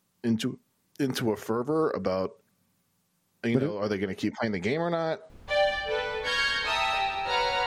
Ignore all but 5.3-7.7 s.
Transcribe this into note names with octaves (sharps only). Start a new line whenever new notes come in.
D5 G5
A4 B4
C#6 F6 G6 G#6 A#6 C#7
E5 G5 A5 A#5 D#6 E6
G4
B4 C#5 F#5 A#5 F6